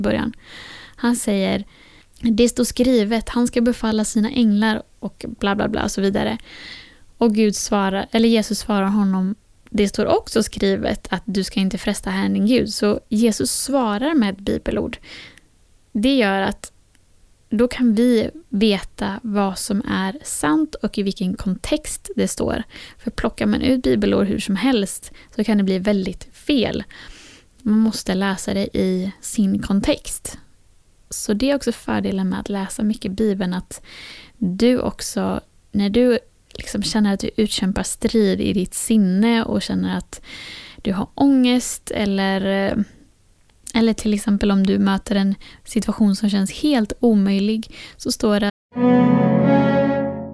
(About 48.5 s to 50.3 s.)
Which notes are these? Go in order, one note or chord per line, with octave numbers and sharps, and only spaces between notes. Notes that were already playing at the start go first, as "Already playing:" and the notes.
F2 C#3 F#3 A3 B3
C#4